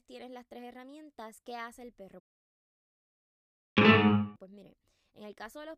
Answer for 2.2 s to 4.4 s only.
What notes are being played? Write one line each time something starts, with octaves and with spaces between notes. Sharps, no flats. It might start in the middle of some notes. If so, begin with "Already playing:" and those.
G#2
A3
G#2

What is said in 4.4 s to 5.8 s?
Pues mire, en el caso de los